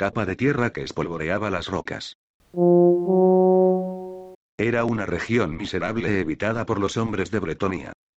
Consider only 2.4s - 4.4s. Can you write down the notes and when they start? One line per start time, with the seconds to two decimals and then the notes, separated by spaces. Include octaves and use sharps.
2.56 F3
3.08 F#3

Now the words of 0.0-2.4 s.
capa de tierra que espolvoreaba las rocas.